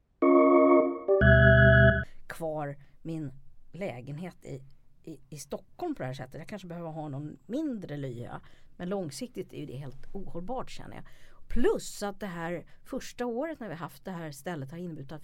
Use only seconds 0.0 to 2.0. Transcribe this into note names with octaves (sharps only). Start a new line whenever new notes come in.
C#4 F4 A#4 D#5 C#6
G4 D5
D2 B2 G3 E5 F#6 G#6